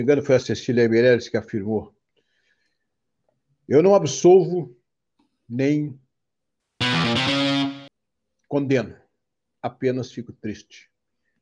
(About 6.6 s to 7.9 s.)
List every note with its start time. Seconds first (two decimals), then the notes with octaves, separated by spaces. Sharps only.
6.81 B2
6.93 E2
7.04 A#2
7.16 C3
7.27 C#3